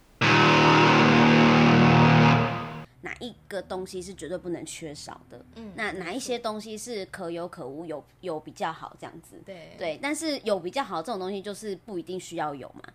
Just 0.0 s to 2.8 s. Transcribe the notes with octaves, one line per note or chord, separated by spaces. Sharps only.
D#2 A#2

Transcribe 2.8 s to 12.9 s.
哪一个东西是绝对不能缺少的，嗯，那哪一些东西是可有可无，有有比较好这样子，对。对，但是有比较好这种东西，就是不一定需要有嘛。